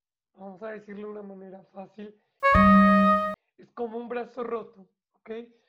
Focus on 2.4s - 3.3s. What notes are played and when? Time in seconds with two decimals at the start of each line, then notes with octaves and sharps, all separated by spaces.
2.44 C#5
2.54 G3 D#5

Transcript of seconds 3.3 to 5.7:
es como un brazo roto, ¿ok?